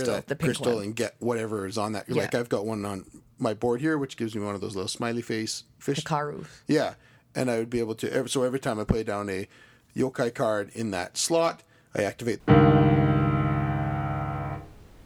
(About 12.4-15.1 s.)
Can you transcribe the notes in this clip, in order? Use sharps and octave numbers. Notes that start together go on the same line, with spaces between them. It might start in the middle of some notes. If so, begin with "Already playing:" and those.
C#2 G2 D#3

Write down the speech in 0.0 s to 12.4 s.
crystal, the pink crystal one. and get whatever is on that. Like I've got one on my board here, which gives me one of those little smiley face fish. Hikaru. Yeah, and I would be able to. So every time I play down a yokai card in that slot, I activate